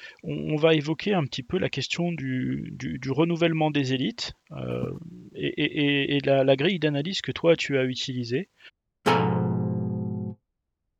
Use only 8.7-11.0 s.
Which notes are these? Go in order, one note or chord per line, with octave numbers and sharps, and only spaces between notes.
G#2 B2 F3 A4 G#5 A#5